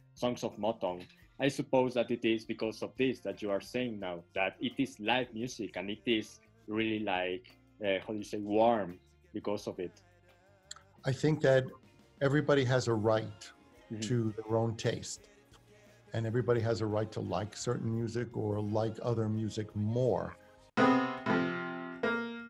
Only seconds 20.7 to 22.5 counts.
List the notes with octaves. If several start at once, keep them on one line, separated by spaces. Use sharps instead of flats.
C3 B3 C4 G#4
C3 F3
A#3